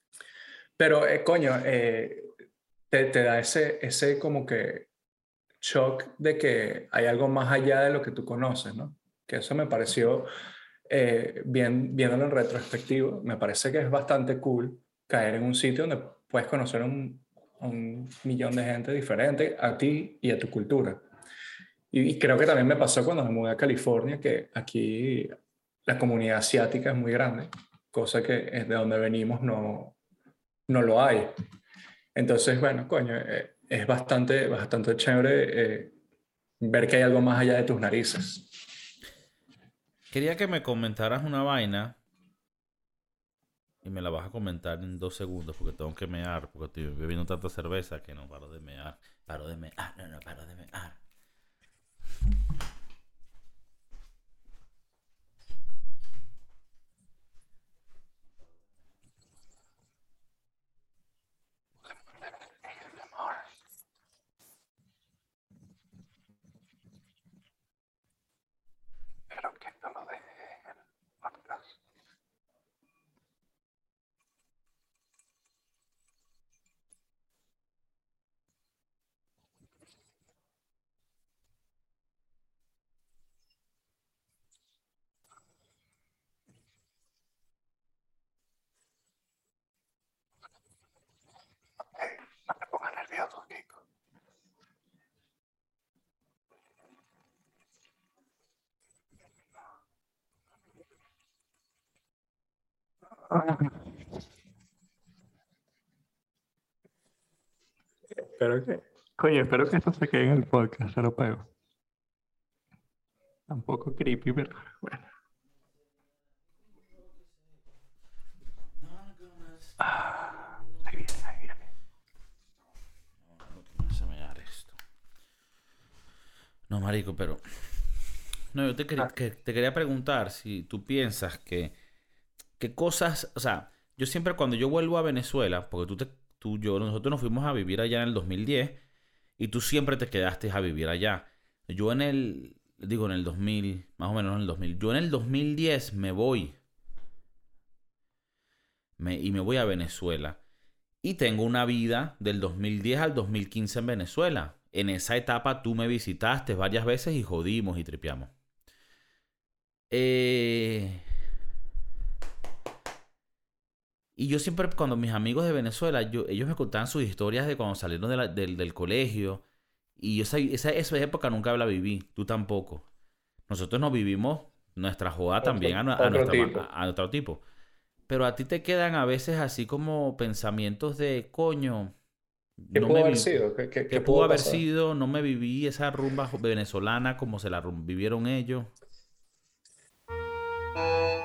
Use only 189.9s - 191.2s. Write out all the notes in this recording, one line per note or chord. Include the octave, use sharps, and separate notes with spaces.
E2 A#4
F#2 E3 B4 G#5 A5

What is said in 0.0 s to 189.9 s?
Pero, eh, coño, eh, te, te, da ese, ese como que shock de que hay algo más allá de lo que tú conoces, ¿no? Que eso me pareció, eh, bien, viéndolo en retrospectivo, me parece que es bastante cool caer en un sitio donde puedes conocer un, un millón de gente diferente a ti y a tu cultura. Y, creo que también me pasó cuando me mudé a California, que aquí la comunidad asiática es muy grande, cosa que es de donde venimos no, no lo hay. Entonces, bueno, coño, eh, es bastante, bastante chévere eh, ver que hay algo más allá de tus narices. Quería que me comentaras una vaina y me la vas a comentar en dos segundos porque tengo que mear, porque estoy bebiendo tanta cerveza que no paro de mear. Paro de mear, no, no paro de mear. Espero que. Coño, espero que esto se quede en el podcast, se lo pego. Tampoco creepy, pero bueno. Ah, ahí viene, ahí viene. No, se me da esto. No, marico, pero. No, yo te, quería, que, te quería preguntar si tú piensas que. ¿Qué cosas. O sea, yo siempre cuando yo vuelvo a Venezuela, porque tú te tú, yo, nosotros nos fuimos a vivir allá en el 2010 y tú siempre te quedaste a vivir allá. Yo en el, digo en el 2000, más o menos en el 2000, yo en el 2010 me voy y me voy a Venezuela. Y tengo una vida del 2010 al 2015 en Venezuela. En esa etapa tú me visitaste varias veces y jodimos y tripeamos. Eh, Y yo siempre, cuando mis amigos de Venezuela, yo, ellos me contaban sus historias de cuando salieron de la, del, del, colegio. Y esa, esa, esa, época nunca la viví, tú tampoco. Nosotros nos vivimos nuestra joda también a, a, nuestra, tipo. A, tipo. Pero a ti te quedan a veces así como pensamientos de coño. ¿Qué no pudo haber sido? ¿Qué, qué, qué pudo haber sido? No me viví esa rumba venezolana como se la vivieron ellos.